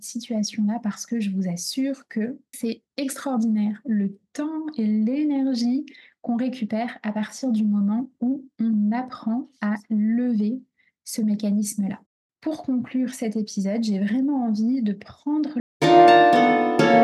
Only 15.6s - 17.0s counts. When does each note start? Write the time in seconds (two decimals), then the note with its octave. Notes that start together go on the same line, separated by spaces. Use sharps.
15.82 D4 D#4 F4 A#4
16.08 A5 A#5
16.33 B3 A4
16.79 A#3 C#4 A4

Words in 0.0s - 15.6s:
situation-là parce que je vous assure que c'est extraordinaire le temps et l'énergie qu'on récupère à partir du moment où on apprend à lever ce mécanisme-là. Pour conclure cet épisode, j'ai vraiment envie de prendre